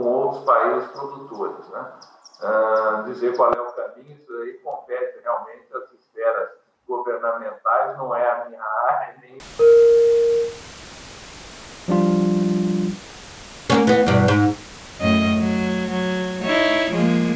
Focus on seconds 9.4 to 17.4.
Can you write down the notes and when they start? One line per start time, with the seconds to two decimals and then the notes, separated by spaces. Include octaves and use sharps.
9.59 A#4
11.88 F3 G3 D4 F4
13.70 A#3 B3 C#4
13.87 E3 B3
14.07 E2 G2 B2
14.28 G#2
15.01 F#2 A2 D#5
15.38 F#3
15.91 F#3
16.42 D#4 E4 C#5
16.91 F3 G#3 A#3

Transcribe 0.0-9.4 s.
outros países produtores. Né? Uh, dizer qual é o caminho, isso aí compete realmente às esferas governamentais, não é a minha área, nem